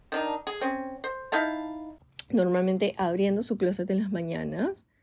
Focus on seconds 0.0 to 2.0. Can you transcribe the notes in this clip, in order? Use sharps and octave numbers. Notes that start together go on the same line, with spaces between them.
D#3 D4 D#4
G#4
C4 C#4
C5
D#4 E4 F5 A5